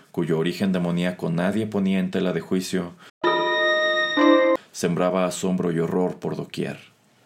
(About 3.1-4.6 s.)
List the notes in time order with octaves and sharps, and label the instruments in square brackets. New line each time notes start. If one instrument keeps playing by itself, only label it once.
[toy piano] F4 A4 [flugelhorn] D#5 [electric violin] A#6
[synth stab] D4 E4 D5 [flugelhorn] C5